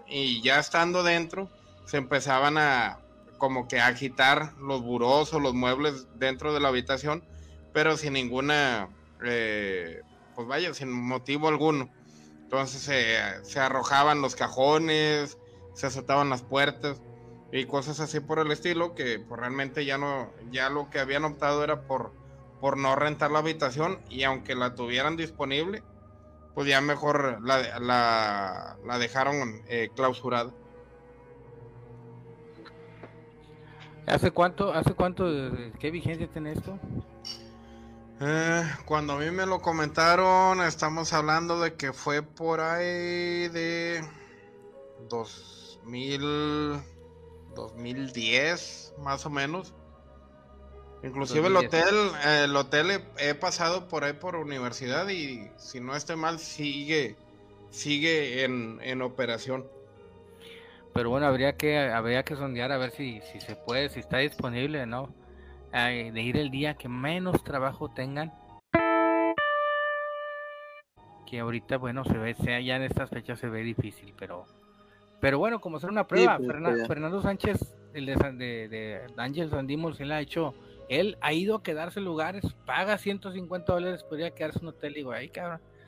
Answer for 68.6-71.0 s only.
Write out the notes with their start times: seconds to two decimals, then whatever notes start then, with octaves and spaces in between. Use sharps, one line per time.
68.75 E4 A4
69.38 D5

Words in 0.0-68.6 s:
y ya estando dentro se empezaban a como que agitar los burós o los muebles dentro de la habitación, pero sin ninguna, eh, pues vaya, sin motivo alguno. Entonces se, arrojaban los cajones, se azotaban las puertas y cosas así por el estilo que pues, realmente ya no, ya lo que habían optado era por, por no rentar la habitación y aunque la tuvieran disponible, pues ya mejor la, la, la dejaron eh, clausurada. ¿Hace cuánto, hace cuánto, qué vigencia tiene esto? Eh, cuando a mí me lo comentaron, estamos hablando de que fue por ahí de 2000, 2010, más o menos. Inclusive el hotel, el hotel he, pasado por ahí por universidad y si no esté mal sigue, sigue en, operación. Pero bueno, habría que, habría que sondear a ver si, si se puede, si está disponible, ¿no? de ir el día que menos trabajo tengan,